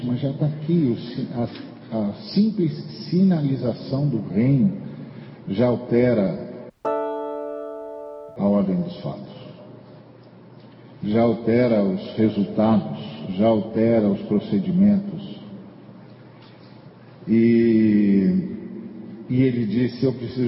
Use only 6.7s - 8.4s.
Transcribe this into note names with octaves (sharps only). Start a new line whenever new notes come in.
D4 A4 D5 E5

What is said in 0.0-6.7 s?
mas já está aqui. O, a, a simples sinalização do reino já altera